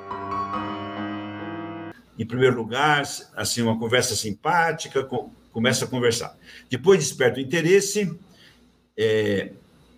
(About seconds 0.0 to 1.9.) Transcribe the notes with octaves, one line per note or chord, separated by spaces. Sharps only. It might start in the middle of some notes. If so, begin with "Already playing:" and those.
Already playing: G2 G3 C#6
G2 B5
C#6
G#2 D#6
G#2
E3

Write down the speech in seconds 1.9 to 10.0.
em primeiro lugar, assim, uma conversa simpática, começa a conversar. Depois desperta o interesse é,